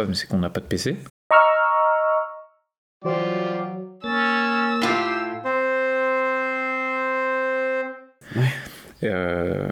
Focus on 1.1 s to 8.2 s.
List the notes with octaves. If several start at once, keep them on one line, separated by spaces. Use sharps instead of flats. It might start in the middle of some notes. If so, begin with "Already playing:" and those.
D#5 A#5 C#6 E6 F6
E3 F#3 F4 F#4 C5 D5 G5
A#3 C#4 E6 A6
A2 F4 G4
C4 C5